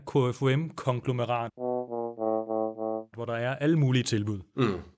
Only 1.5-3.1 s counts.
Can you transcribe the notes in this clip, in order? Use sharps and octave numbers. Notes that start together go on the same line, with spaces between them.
B2
A#2
A2
A2
A2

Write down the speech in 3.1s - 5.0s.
hvor der er alle mulige tilbud. Mm.